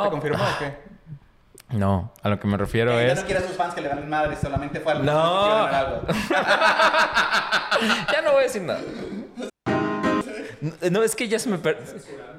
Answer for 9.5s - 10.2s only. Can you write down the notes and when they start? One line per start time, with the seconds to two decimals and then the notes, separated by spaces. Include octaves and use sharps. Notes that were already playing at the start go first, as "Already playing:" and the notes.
9.66 C3 D#3 G#3 D#4
10.03 G#3 C4 D#4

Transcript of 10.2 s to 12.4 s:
No, es que ya se me... per- se-